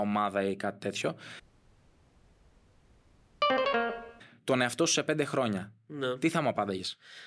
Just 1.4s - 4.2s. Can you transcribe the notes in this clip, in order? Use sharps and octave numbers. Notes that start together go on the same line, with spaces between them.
D5
C4
C5
C#5
A#3